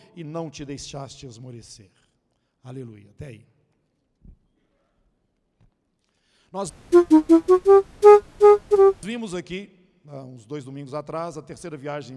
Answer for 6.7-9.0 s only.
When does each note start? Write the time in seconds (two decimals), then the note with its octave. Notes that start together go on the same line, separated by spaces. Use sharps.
6.93 F4
7.11 D#4
7.29 E4
7.48 F#4
7.66 G4
8.03 G#4
8.41 G#4
8.71 G#4
8.77 G4